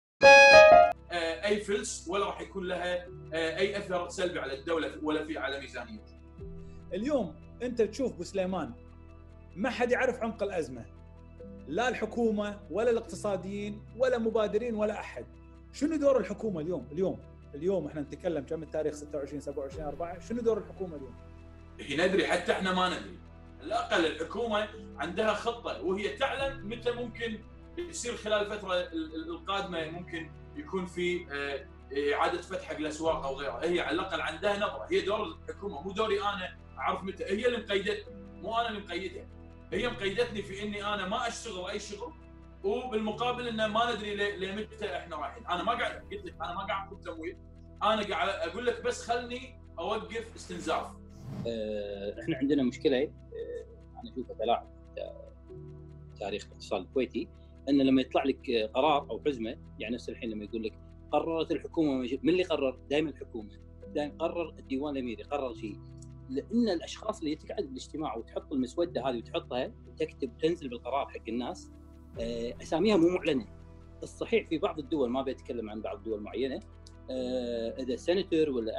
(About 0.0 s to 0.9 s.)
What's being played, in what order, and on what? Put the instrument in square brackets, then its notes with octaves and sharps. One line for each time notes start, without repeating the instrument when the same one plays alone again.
[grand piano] C#5 [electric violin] G#5
[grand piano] D#5
F5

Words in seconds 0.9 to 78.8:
آه، أي فلس ولا راح يكون لها آه، أي أثر سلبي على الدولة ولا في على ميزانيتها. اليوم أنت تشوف أبو سليمان ما حد يعرف عمق الأزمة. لا الحكومة ولا الاقتصاديين ولا مبادرين ولا أحد. شنو دور الحكومة اليوم؟ اليوم اليوم إحنا نتكلم كم التاريخ؟ 26 27 4 شنو دور الحكومة اليوم؟ هي ندري حتى إحنا ما ندري. على الأقل الحكومة عندها خطة وهي تعلم متى ممكن يصير خلال الفترة ال- ال- القادمة ممكن يكون في آه، إعادة فتح حق الأسواق أو غيرها، هي على الأقل عندها نظرة، هي دور الحكومة مو دوري أنا أعرف متى، هي اللي مقيدتني مو أنا اللي مقيدها. هي مقيدتني في إني أنا ما أشتغل اي شغل وبالمقابل إنه ما ندري لمتى إحنا رايحين، أنا ما قاعد قلت لك أنا ما قاعد اطلب تمويل، أنا قاعد أقول لك بس خلني أوقف استنزاف. آه، إحنا عندنا مشكلة آه، أنا اشوفها تلاعب تاريخ الاقتصاد الكويتي إن لما يطلع لك قرار أو حزمة يعني نفس الحين لما يقول لك قررت الحكومة من اللي قرر؟ دائما الحكومة دائما قرر الديوان الأميري قرر شيء لأن الأشخاص اللي تقعد بالاجتماع وتحط المسودة هذه وتحطها وتكتب تنزل بالقرار حق الناس آه، أساميها مو معلنة. الصحيح في بعض الدول ما بيتكلم عن بعض الدول معينة. آه، إذا سنتر ولا